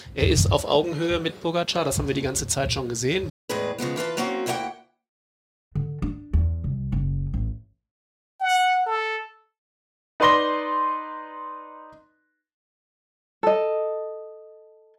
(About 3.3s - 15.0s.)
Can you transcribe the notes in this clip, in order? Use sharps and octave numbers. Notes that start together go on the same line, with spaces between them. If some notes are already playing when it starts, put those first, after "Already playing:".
E2 A2 G#3 C4 G#4 B4
C#3 F3 G#3 B3
E3 F4 B4 A5
F#3 A#3 C4 C#4 F4 F#4
D2 A#3 E4 D#5 F#5 G5
D3
D4
E2
C2
F#1
A1
F#5
A4
D#4 B4 D5 C6 A#6 G7
A4 D#5